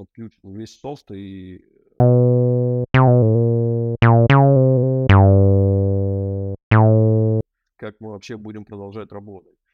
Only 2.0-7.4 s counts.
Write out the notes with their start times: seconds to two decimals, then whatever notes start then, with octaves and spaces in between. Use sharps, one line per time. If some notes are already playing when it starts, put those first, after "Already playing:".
Already playing: B2
2.94 C3
3.07 B2
3.22 A2
3.35 A#2
4.02 A#2
4.30 C#3
4.56 C3
4.77 B2
4.83 C3
5.09 G2
6.71 A2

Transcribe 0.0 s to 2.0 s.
отключен весь софт, и